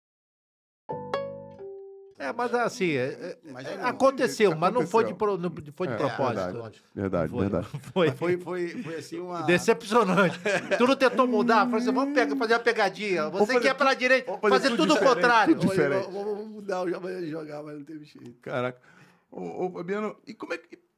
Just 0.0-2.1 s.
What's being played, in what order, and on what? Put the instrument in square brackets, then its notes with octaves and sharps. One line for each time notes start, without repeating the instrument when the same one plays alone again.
[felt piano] G1 B4 A5
[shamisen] C#5
[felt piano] G4